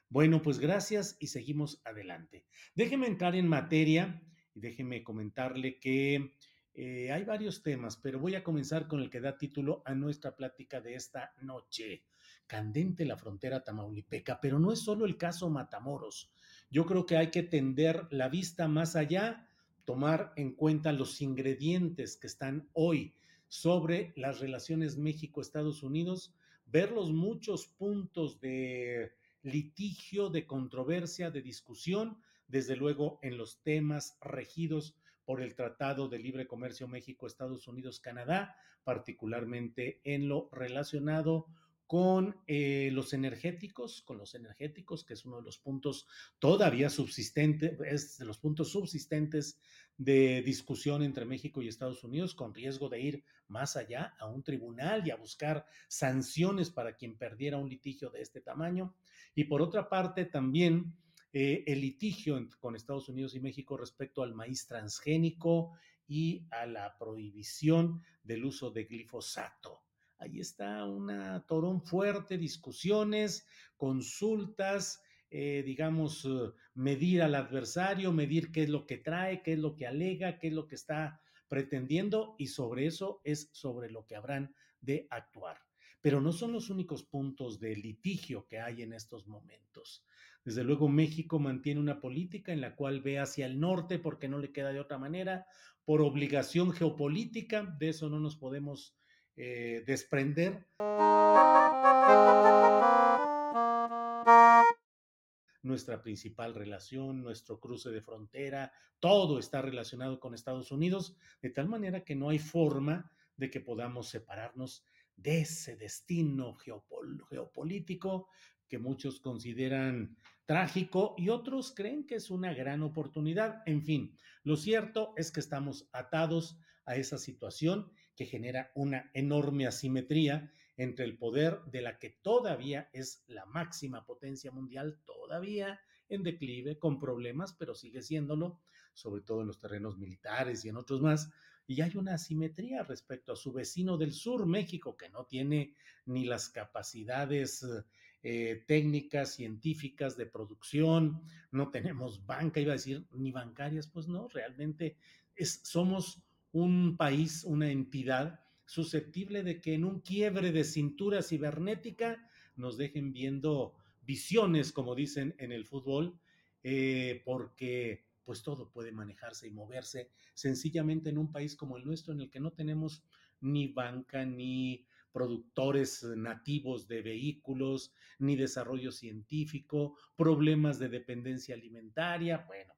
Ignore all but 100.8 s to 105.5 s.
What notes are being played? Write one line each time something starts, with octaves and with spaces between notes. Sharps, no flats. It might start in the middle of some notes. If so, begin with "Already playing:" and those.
Already playing: G#3
D#4
C4 C#5
C#5
D5
C4
C#5
C#5
G#3 C5
B4
C4 A4
A#4
A#3 B4
D4
A#3
A#3
A#3 A#4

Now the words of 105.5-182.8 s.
Nuestra principal relación, nuestro cruce de frontera, todo está relacionado con Estados Unidos, de tal manera que no hay forma de que podamos separarnos de ese destino geopolítico que muchos consideran trágico y otros creen que es una gran oportunidad. En fin, lo cierto es que estamos atados a esa situación que genera una enorme asimetría entre el poder de la que todavía es la máxima potencia mundial, todavía en declive, con problemas, pero sigue siéndolo, sobre todo en los terrenos militares y en otros más, y hay una asimetría respecto a su vecino del sur, México, que no tiene ni las capacidades eh, técnicas, científicas de producción, no tenemos banca, iba a decir, ni bancarias, pues no, realmente es, somos un país, una entidad susceptible de que en un quiebre de cintura cibernética nos dejen viendo visiones, como dicen en el fútbol, eh, porque pues todo puede manejarse y moverse sencillamente en un país como el nuestro en el que no tenemos ni banca, ni productores nativos de vehículos, ni desarrollo científico, problemas de dependencia alimentaria, bueno,